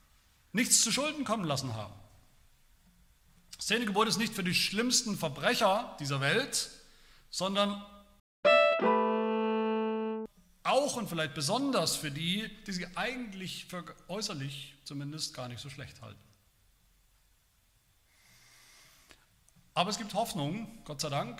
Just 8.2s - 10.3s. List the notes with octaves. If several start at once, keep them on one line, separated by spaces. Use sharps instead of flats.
D5 E5
A3 G4 B4 B5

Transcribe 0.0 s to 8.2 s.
nichts zu Schulden kommen lassen haben. Das zehnte Gebot ist nicht für die schlimmsten Verbrecher dieser Welt, sondern